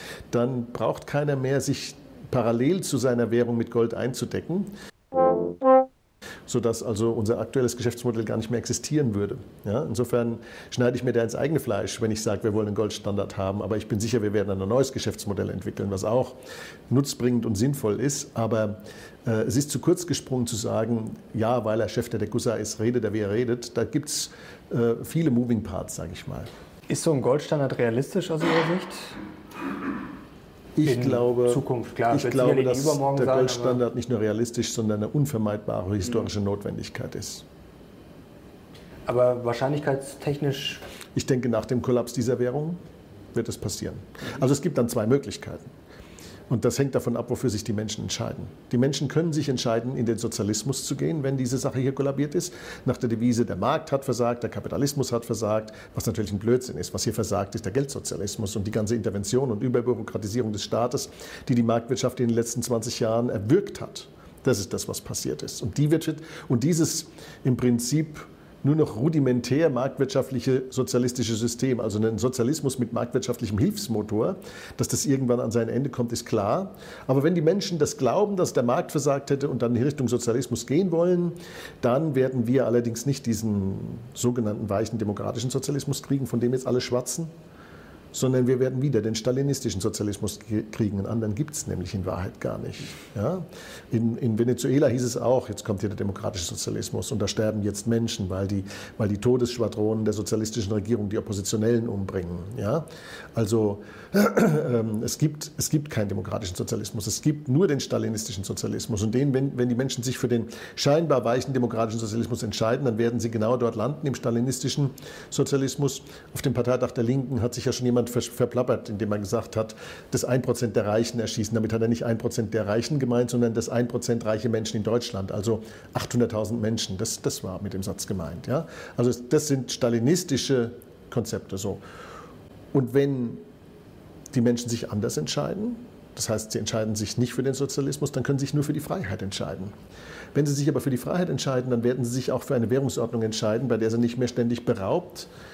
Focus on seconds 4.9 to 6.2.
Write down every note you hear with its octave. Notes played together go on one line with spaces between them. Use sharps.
F2 E3 A3 C4
C4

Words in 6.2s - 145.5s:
sodass also unser aktuelles Geschäftsmodell gar nicht mehr existieren würde. Ja, insofern schneide ich mir da ins eigene Fleisch, wenn ich sage, wir wollen einen Goldstandard haben. Aber ich bin sicher, wir werden ein neues Geschäftsmodell entwickeln, was auch nutzbringend und sinnvoll ist. Aber äh, es ist zu kurz gesprungen zu sagen, ja, weil er Chef der Degussa ist, redet er, wie er redet. Da gibt es äh, viele Moving Parts, sage ich mal. Ist so ein Goldstandard realistisch aus Ihrer Sicht? Ich in glaube, Zukunft. Klar, ich glaube dass der Goldstandard nicht nur realistisch, sondern eine unvermeidbare historische Notwendigkeit ist. Aber wahrscheinlichkeitstechnisch? Ich denke, nach dem Kollaps dieser Währung wird es passieren. Also es gibt dann zwei Möglichkeiten. Und das hängt davon ab, wofür sich die Menschen entscheiden. Die Menschen können sich entscheiden, in den Sozialismus zu gehen, wenn diese Sache hier kollabiert ist, nach der Devise, der Markt hat versagt, der Kapitalismus hat versagt, was natürlich ein Blödsinn ist. Was hier versagt, ist der Geldsozialismus und die ganze Intervention und Überbürokratisierung des Staates, die die Marktwirtschaft in den letzten 20 Jahren erwürgt hat. Das ist das, was passiert ist. Und, die wird, und dieses im Prinzip nur noch rudimentär marktwirtschaftliche sozialistische System, also ein Sozialismus mit marktwirtschaftlichem Hilfsmotor, dass das irgendwann an sein Ende kommt, ist klar. Aber wenn die Menschen das glauben, dass der Markt versagt hätte und dann in Richtung Sozialismus gehen wollen, dann werden wir allerdings nicht diesen sogenannten weichen demokratischen Sozialismus kriegen, von dem jetzt alle schwatzen, sondern wir werden wieder den stalinistischen Sozialismus kriegen. Einen anderen gibt es nämlich in Wahrheit gar nicht. Ja? In, in, Venezuela hieß es auch, jetzt kommt hier der demokratische Sozialismus und da sterben jetzt Menschen, weil die, weil die Todesschwadronen der sozialistischen Regierung die Oppositionellen umbringen. Ja? Also äh, es, gibt, es gibt keinen demokratischen Sozialismus, es gibt nur den stalinistischen Sozialismus. Und den, wenn, wenn die Menschen sich für den scheinbar weichen demokratischen Sozialismus entscheiden, dann werden sie genau dort landen, im stalinistischen Sozialismus. Auf dem Parteitag der Linken hat sich ja schon jemand jemand verplappert, indem er gesagt hat, das 1% der Reichen erschießen. Damit hat er nicht 1% der Reichen gemeint, sondern das 1% reiche Menschen in Deutschland, also 800.000 Menschen. Das, das war mit dem Satz gemeint. Ja? Also das sind stalinistische Konzepte so. Und wenn die Menschen sich anders entscheiden, das heißt, sie entscheiden sich nicht für den Sozialismus, dann können sie sich nur für die Freiheit entscheiden. Wenn sie sich aber für die Freiheit entscheiden, dann werden sie sich auch für eine Währungsordnung entscheiden, bei der sie nicht mehr ständig beraubt